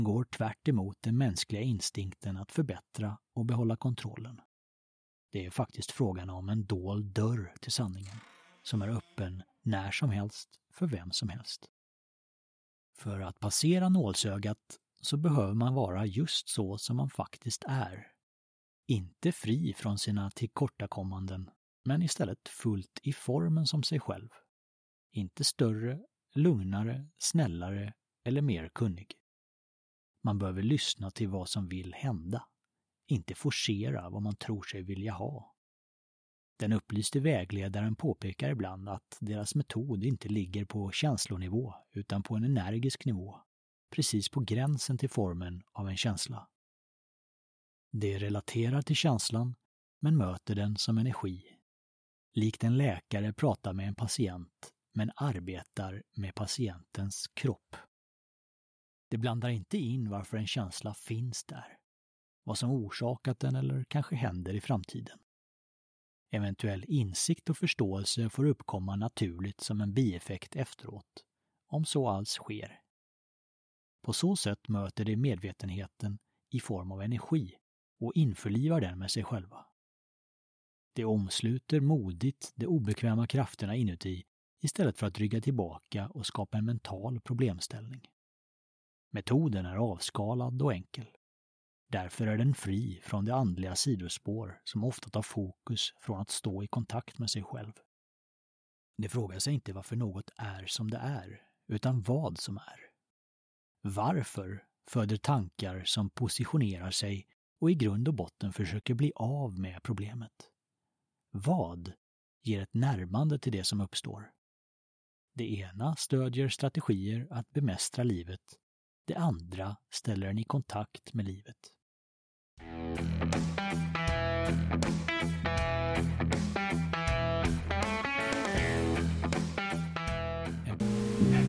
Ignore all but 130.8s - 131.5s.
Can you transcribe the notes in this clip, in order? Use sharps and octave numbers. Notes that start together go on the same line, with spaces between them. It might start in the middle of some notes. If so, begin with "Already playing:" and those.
Already playing: A#2 G#3
C2 C3 G3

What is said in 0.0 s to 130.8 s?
går tvärt emot den mänskliga instinkten att förbättra och behålla kontrollen. Det är faktiskt frågan om en dold dörr till sanningen, som är öppen när som helst för vem som helst. För att passera nålsögat så behöver man vara just så som man faktiskt är. Inte fri från sina tillkortakommanden, men istället fullt i formen som sig själv. Inte större, lugnare, snällare eller mer kunnig. Man behöver lyssna till vad som vill hända, inte forcera vad man tror sig vilja ha. Den upplyste vägledaren påpekar ibland att deras metod inte ligger på känslonivå utan på en energisk nivå, precis på gränsen till formen av en känsla. Det relaterar till känslan, men möter den som energi. Likt en läkare pratar med en patient, men arbetar med patientens kropp. Det blandar inte in varför en känsla finns där, vad som orsakat den eller kanske händer i framtiden. Eventuell insikt och förståelse får uppkomma naturligt som en bieffekt efteråt, om så alls sker. På så sätt möter de medvetenheten i form av energi och införlivar den med sig själva. Det omsluter modigt de obekväma krafterna inuti istället för att rygga tillbaka och skapa en mental problemställning. Metoden är avskalad och enkel. Därför är den fri från de andliga sidospår som ofta tar fokus från att stå i kontakt med sig själv. Det frågar sig inte varför något är som det är, utan vad som är. Varför föder tankar som positionerar sig och i grund och botten försöker bli av med problemet? Vad ger ett närmande till det som uppstår? Det ena stödjer strategier att bemästra livet det andra ställer en i kontakt med livet. En